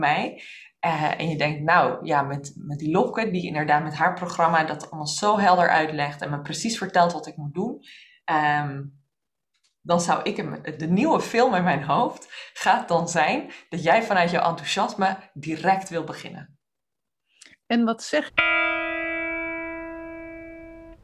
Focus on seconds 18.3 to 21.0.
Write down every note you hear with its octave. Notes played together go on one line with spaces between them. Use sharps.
E4 D#5 F5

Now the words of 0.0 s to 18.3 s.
mij. Uh, en je denkt, nou ja, met, met die Lopke, die inderdaad met haar programma dat allemaal zo helder uitlegt en me precies vertelt wat ik moet doen. Um, dan zou ik hem, de nieuwe film in mijn hoofd gaat dan zijn dat jij vanuit jouw enthousiasme direct wil beginnen. En wat zeg